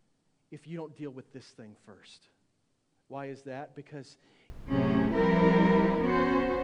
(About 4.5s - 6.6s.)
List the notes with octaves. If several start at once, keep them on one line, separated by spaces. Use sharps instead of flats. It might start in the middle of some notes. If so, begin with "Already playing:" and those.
A2 C3 F#3 A3 C#4 G#4
F3 G3 C4 E4 A#4 B4
B3 C#4 F#4 C5